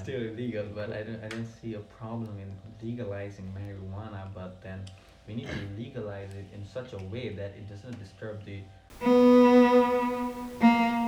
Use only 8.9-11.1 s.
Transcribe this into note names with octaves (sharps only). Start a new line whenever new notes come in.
B3
A#3